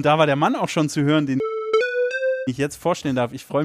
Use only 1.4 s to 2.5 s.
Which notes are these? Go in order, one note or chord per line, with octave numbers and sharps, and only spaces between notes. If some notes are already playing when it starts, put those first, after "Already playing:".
Already playing: A4
A4
B4
C5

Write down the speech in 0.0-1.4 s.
da war der Mann auch schon zu hören, den